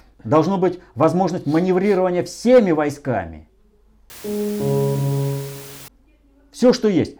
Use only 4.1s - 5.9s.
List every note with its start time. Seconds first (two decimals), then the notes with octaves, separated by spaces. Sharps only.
4.24 G#3
4.60 C#3
4.95 C#3